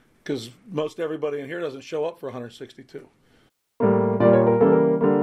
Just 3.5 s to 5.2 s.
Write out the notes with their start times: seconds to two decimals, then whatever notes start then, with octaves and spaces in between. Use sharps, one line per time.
3.80 A2 G3 A#3
4.20 A#2 G3 A#3 D5
4.33 C#5
4.47 A#4
4.60 C#3 E3 G3 A#3 A4
4.72 A#4
5.01 D3 G3 A#3